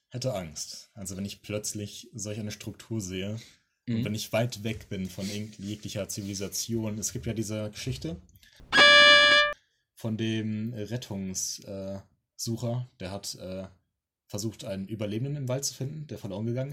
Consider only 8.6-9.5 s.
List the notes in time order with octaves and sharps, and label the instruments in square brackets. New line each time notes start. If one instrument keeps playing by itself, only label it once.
[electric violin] D5 G#6